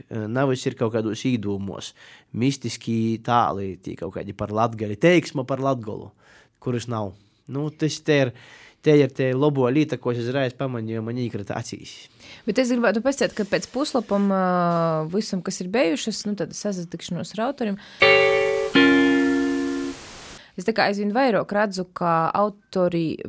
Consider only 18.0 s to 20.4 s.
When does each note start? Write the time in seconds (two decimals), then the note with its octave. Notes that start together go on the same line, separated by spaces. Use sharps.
18.02 G4 A4 C#5
18.75 C#4 F4 A#4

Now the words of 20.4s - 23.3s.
es tā kā aizvien vairāk redzu, ka autori